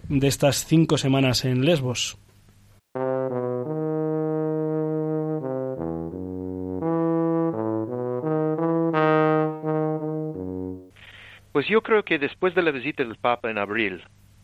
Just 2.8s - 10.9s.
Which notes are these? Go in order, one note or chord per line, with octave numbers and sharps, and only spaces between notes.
C3
B2
D#3
C3
E2
F#2
E3
A2
B2
D#3
E3
D#3
D#3
D#3
F#2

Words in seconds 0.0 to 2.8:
de estas cinco semanas en Lesbos?